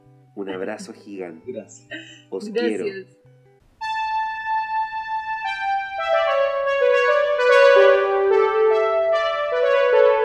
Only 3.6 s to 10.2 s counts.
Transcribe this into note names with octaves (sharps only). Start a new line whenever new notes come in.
A5
G5
E5
D5
C#5
C#5
B4
C#5
D5
B4
C#5
B4
G4
A4
E5
D5
B4
C#5
B4
A4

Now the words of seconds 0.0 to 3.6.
un abrazo gigante. Gracias. Os quiero. Gracias.